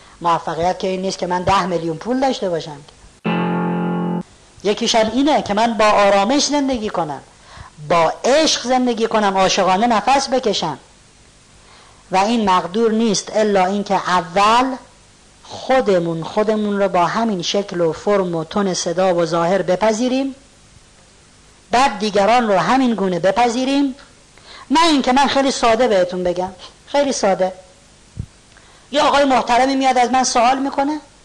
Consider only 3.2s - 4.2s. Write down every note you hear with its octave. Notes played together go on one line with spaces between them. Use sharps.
F3 A3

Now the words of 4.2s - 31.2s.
یکیشم اینه که من با آرامش زندگی کنم. با عشق زندگی کنم عاشقانه نفس بکشم. و این مقدور نیست الا اینکه اول خودمون خودمون رو با همین شکل و فرم و تون صدا و ظاهر بپذیریم. بعد دیگران رو همین گونه بپذیریم. نه اینکه من خیلی ساده بهتون بگم. خیلی ساده. یه آقای محترمی میاد از من سوال می‌کنه.